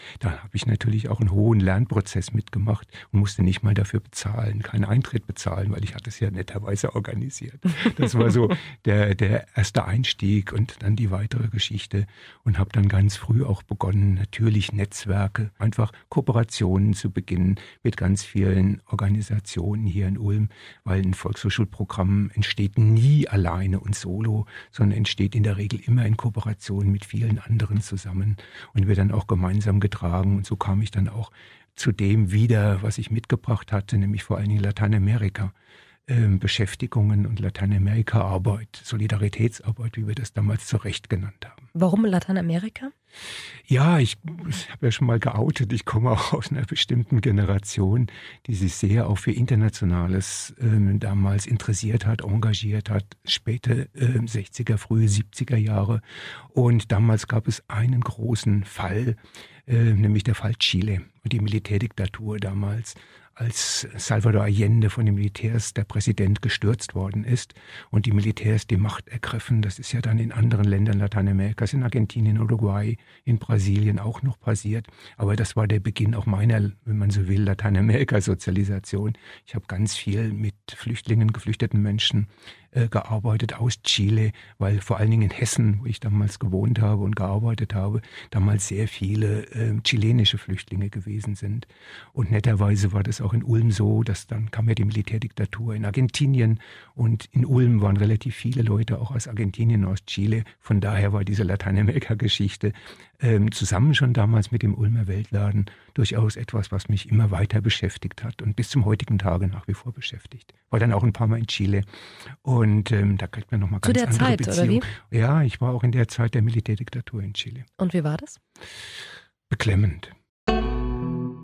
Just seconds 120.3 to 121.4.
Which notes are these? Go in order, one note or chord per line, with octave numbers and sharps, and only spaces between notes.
G#1 A3 F#4
B2
E3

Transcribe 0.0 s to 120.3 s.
da habe ich natürlich auch einen hohen Lernprozess mitgemacht und musste nicht mal dafür bezahlen, keinen Eintritt bezahlen, weil ich hatte es ja netterweise organisiert. Das war so der, der erste Einstieg und dann die weitere Geschichte und habe dann ganz früh auch begonnen, natürlich Netzwerke, einfach Kooperationen zu beginnen mit ganz vielen Organisationen hier in Ulm, weil ein Volkshochschulprogramm entsteht nie alleine und solo, sondern entsteht in der Regel immer in Kooperation mit vielen anderen zusammen und wir dann auch gemeinsam getragen. Und so kam ich dann auch zu dem wieder, was ich mitgebracht hatte, nämlich vor allen Dingen Lateinamerika. Ähm, Beschäftigungen und Lateinamerika-Arbeit, Solidaritätsarbeit, wie wir das damals zu Recht genannt haben. Warum Lateinamerika? Ja, ich, ich habe ja schon mal geoutet, ich komme auch aus einer bestimmten Generation, die sich sehr auch für Internationales ähm, damals interessiert hat, engagiert hat, späte äh, 60er, frühe 70er Jahre. Und damals gab es einen großen Fall, äh, nämlich der Fall Chile und die Militärdiktatur damals als Salvador Allende von den Militärs der Präsident gestürzt worden ist und die Militärs die Macht ergriffen. Das ist ja dann in anderen Ländern Lateinamerikas, in Argentinien, Uruguay, in Brasilien auch noch passiert. Aber das war der Beginn auch meiner, wenn man so will, Lateinamerika-Sozialisation. Ich habe ganz viel mit Flüchtlingen, geflüchteten Menschen äh, gearbeitet aus Chile, weil vor allen Dingen in Hessen, wo ich damals gewohnt habe und gearbeitet habe, damals sehr viele äh, chilenische Flüchtlinge gewesen sind. Und netterweise war das auch in Ulm so, dass dann kam ja die Militärdiktatur in Argentinien und in Ulm waren relativ viele Leute auch aus Argentinien, aus Chile. Von daher war diese Lateinamerika-Geschichte ähm, zusammen schon damals mit dem Ulmer Weltladen durchaus etwas, was mich immer weiter beschäftigt hat und bis zum heutigen Tage nach wie vor beschäftigt. War dann auch ein paar Mal in Chile und ähm, da kriegt man nochmal ganz Zu der andere Zeit, Beziehung. oder wie? Ja, ich war auch in der Zeit der Militärdiktatur in Chile. Und wie war das? Beklemmend,